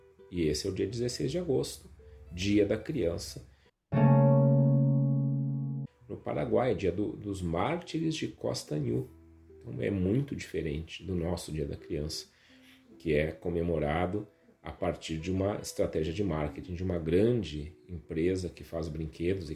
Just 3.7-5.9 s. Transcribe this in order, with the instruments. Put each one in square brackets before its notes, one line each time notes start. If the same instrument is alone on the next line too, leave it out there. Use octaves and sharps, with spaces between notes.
[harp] C#3 A3 A#3 C#4